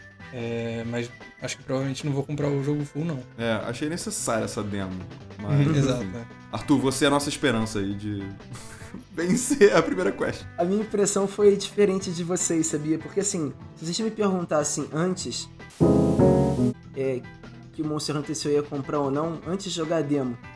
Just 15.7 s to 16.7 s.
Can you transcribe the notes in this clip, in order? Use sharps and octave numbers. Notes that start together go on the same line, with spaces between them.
F2 C#3 E3 G#3
D2 C#3 F#3 A#3
B2 G#3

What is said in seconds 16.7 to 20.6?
é, que o Monster Hunter se eu ia comprar ou não, antes de jogar a demo,